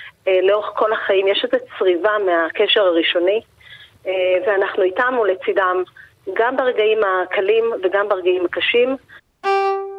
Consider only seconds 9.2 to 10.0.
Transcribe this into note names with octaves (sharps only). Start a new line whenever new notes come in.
G4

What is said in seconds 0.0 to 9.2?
אה, לאורך כל החיים. יש איזו צריבה מהקשר הראשוני, אה, ואנחנו איתם ולצידם, גם ברגעים הקלים וגם ברגעים הקשים.